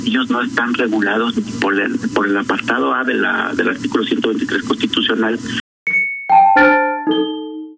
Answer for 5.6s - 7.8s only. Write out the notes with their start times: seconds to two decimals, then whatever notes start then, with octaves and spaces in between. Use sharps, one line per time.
5.87 C#7
6.30 G5 A5
6.56 D4 C5 A5 F6 A6 D7
7.07 D#4 A4 G7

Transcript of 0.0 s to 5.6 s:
ellos no están regulados por el, por el apartado A de la, del artículo 123 constitucional